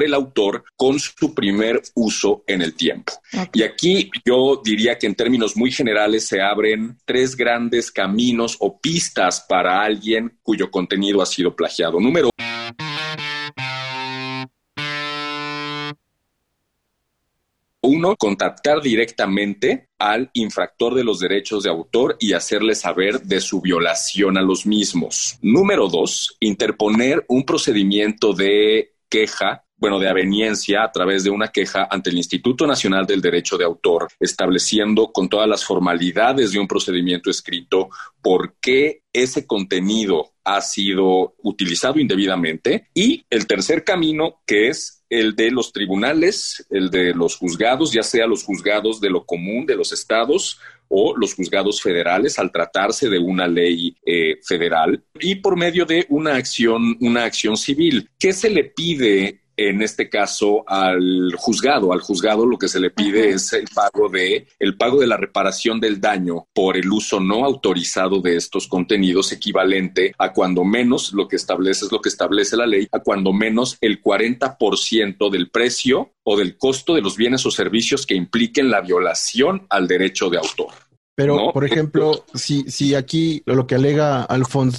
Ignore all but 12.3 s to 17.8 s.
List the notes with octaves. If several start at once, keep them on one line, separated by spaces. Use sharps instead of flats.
A#2
D#3
D3
D#3
D3
C3
D3